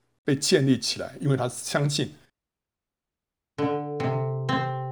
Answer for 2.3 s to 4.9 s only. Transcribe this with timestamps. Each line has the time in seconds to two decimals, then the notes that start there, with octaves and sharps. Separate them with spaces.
3.58 D3
4.00 C3
4.49 C4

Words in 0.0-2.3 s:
被建立起来，因为他相信，